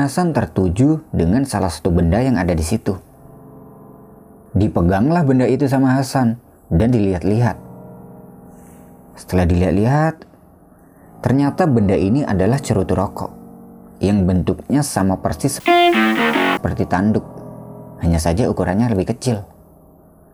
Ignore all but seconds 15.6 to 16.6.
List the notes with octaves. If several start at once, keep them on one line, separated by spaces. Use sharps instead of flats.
F4
A2
D#2 A#3
C#3 F#3